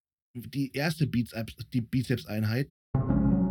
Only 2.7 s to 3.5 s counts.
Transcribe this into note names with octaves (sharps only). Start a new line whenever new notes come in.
C3
A#1 F3 G#3 C#4
F#3